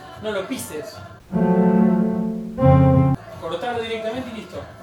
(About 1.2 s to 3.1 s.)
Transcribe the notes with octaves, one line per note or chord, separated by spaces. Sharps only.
F3 F#3 A3
F2 C#3 C4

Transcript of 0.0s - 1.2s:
no lo pises.